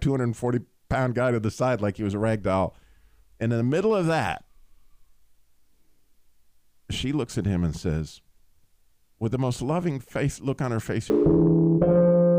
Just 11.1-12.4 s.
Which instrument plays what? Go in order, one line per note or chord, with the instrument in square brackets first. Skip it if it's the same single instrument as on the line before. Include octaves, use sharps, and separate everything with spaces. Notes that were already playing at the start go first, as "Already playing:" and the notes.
Already playing: [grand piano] A3 D4 F4 G#4
[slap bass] E3
F3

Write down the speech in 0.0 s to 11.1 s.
240 pound guy to the side like he was a rag doll. And in the middle of that, she looks at him and says, with the most loving face look on her face